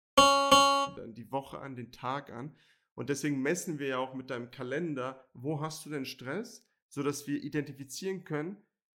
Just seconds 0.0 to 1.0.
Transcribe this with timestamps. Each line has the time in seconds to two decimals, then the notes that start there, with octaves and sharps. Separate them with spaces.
0.18 C#4
0.52 C#4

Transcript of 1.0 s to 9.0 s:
an, die Woche an, den Tag an. Und deswegen messen wir ja auch mit deinem Kalender, wo hast du denn Stress, so dass wir identifizieren können,